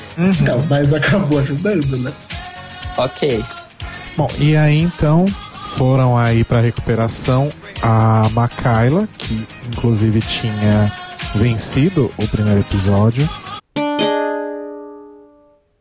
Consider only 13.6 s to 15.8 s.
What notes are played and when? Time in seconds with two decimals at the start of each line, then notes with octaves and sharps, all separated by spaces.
13.76 D4
13.99 D4 G#4 D#5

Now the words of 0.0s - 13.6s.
Então, mas acabou ajudando, né? Ok. Bom, e aí então foram aí pra recuperação a Makaila, que inclusive tinha vencido o primeiro episódio.